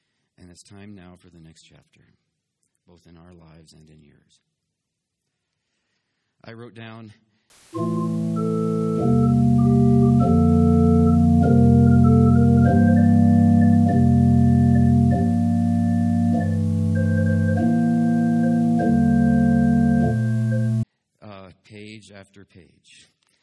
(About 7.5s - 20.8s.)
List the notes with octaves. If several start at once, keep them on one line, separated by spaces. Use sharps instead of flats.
A2 E3 A3 F4
A4
E2 C3 G3 A#3
G4
F2 D3 F3 A#3 A4
F2 C3 G3 A#3 A#4
A4
A#4
G2 E3 G3 A#3 C5
D5
F2 C3 G3 A#3 D5
G2 F3 A#3 D5
G2 E3 A3
C5
C5
A2 E3 A#3 C5
E2 D3 G3 A#3 C5
A#2 A3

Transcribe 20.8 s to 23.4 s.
uh, page after page,